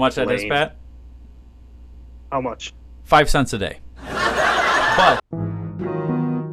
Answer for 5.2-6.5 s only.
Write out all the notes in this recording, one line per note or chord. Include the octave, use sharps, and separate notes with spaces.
G#1 G#2 E3
D#3 F#3 F4
B3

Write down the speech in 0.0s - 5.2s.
how much that is, Lame. Pat? How much? Five cents a day. But